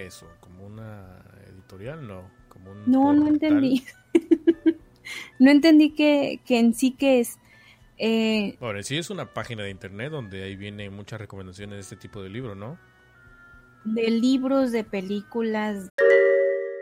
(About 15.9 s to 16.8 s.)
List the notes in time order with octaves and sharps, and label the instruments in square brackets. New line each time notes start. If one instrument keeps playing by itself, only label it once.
[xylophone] G4 A#4 C#5 A#6
B6